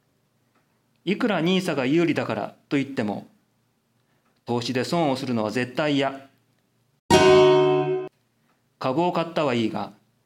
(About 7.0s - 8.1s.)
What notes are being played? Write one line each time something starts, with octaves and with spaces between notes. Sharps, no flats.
D3 D#4 F#4 A#5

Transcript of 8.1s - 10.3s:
株を買ったはいいが、